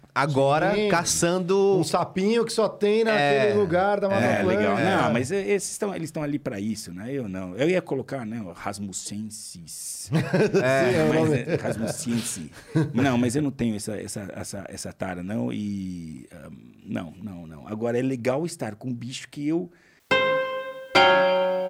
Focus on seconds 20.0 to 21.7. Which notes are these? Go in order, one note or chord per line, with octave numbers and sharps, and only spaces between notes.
C5
F#3 C#5 F5 G5